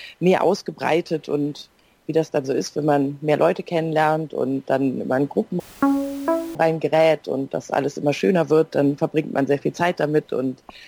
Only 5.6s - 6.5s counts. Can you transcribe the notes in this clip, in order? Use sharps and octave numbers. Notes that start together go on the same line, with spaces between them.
C#4
E4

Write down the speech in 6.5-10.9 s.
reingerät und das alles immer schöner wird, dann verbringt man sehr viel Zeit damit und